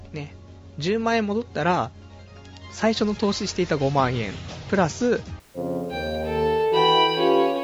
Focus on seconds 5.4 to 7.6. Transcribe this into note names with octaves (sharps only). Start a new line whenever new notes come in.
F2 C#3 C5
D#2 G5
A4
E3 F#4 G5 B5
C#4 F4 G4 B4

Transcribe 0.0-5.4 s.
ね。10万円戻ったら、最初の投資していた5万円、プラス、